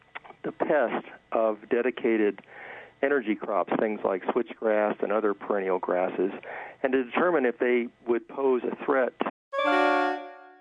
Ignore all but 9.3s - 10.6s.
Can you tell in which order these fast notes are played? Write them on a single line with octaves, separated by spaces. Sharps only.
C#5 D5 D4 F5 F#4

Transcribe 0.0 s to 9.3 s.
the pest of dedicated energy crops, things like switchgrass and other perennial grasses, and to determine if they would pose a threat